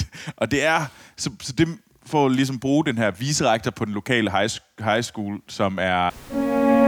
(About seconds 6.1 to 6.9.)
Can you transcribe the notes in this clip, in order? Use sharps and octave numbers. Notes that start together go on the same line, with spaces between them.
A#3 C#4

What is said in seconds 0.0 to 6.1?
og det er, så, så det for at ligesom bruge den her viserektor på den lokale high, high school, som er